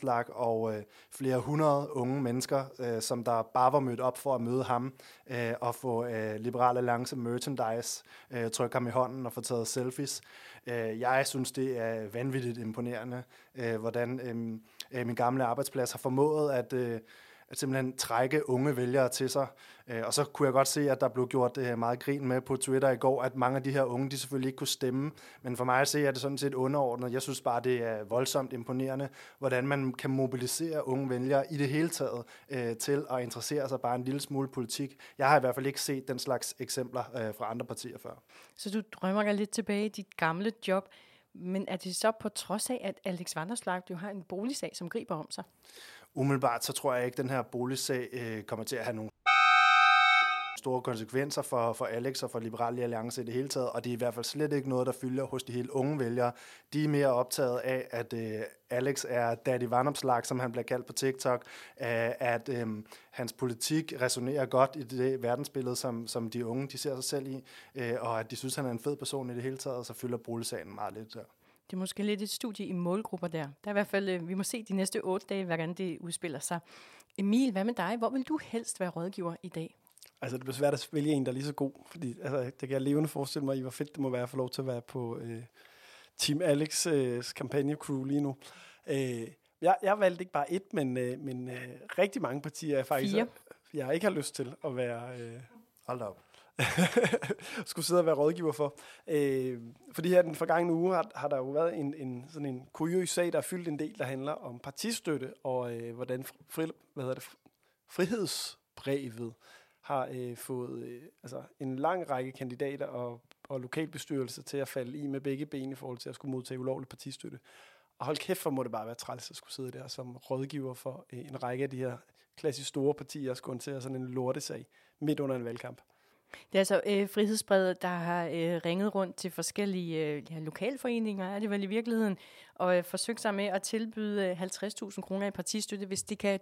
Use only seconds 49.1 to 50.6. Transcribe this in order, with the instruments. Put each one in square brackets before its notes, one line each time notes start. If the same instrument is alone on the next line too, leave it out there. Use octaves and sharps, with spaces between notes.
[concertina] F#5 G5 D#6 E6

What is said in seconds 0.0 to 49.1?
og øh, flere hundrede unge mennesker, øh, som der bare var mødt op for at møde ham og få Liberal Liberale Alliance merchandise, trykke ham i hånden og få taget selfies. Jeg synes, det er vanvittigt imponerende, hvordan min gamle arbejdsplads har formået at, at simpelthen trække unge vælgere til sig. Øh, og så kunne jeg godt se, at der blev gjort øh, meget grin med på Twitter i går, at mange af de her unge, de selvfølgelig ikke kunne stemme. Men for mig at se, er det sådan set underordnet. Jeg synes bare, det er voldsomt imponerende, hvordan man kan mobilisere unge vælgere i det hele taget øh, til at interessere sig bare en lille smule politik. Jeg har i hvert fald ikke set den slags eksempler øh, fra andre partier før. Så du drømmer dig lidt tilbage i dit gamle job. Men er det så på trods af, at Alex Vanderslag jo har en boligsag, som griber om sig? Umiddelbart så tror jeg ikke, at den her boligsag øh, kommer til at have nogle